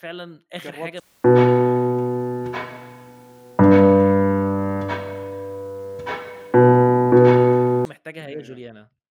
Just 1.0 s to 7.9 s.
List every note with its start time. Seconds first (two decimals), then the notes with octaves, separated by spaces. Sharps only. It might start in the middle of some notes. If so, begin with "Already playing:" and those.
1.24 B2
3.59 G2
6.54 B2
7.12 B2